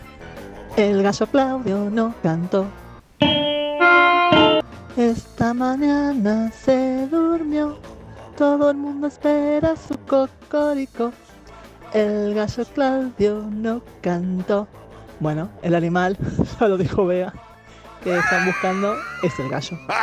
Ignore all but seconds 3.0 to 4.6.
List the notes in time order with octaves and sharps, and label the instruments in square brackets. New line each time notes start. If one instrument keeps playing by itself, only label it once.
[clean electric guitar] D4
[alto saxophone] F4
[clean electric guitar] D#4 A4